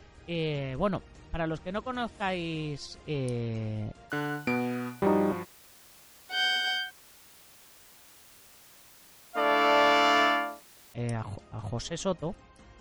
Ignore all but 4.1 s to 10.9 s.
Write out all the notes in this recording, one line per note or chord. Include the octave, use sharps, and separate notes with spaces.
D3 F#6
B2 B3 D7
G2 F3 G3 D#4 F#4
F#5 G6
A3 D4 E4 A4 D5 F5